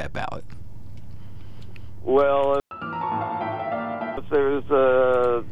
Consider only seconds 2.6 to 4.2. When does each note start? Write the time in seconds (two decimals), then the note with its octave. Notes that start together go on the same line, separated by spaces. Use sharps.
2.71 E6
2.82 E3 D6 F6
2.93 A#5
3.01 A5 C#6
3.12 A2
3.21 F5 A5
3.41 A2 E5 G5
3.59 E5
3.72 A#3 D5 F5
4.00 A3 E5 G5